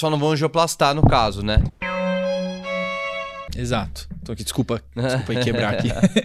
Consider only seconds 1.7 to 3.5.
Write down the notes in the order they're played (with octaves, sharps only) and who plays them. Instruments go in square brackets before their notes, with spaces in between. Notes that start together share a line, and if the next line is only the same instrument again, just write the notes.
[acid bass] F#3 [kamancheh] C5
[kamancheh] G#5
C#5 E5